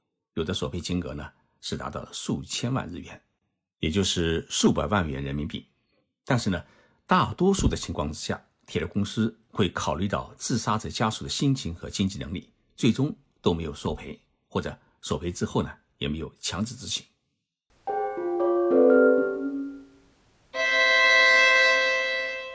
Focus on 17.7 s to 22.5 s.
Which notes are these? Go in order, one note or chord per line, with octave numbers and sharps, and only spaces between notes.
G#4 C5 G5
F4
F4 C#5 D6
C4 A4 B4 C5 D5
G4 F6
C#4
C5 E5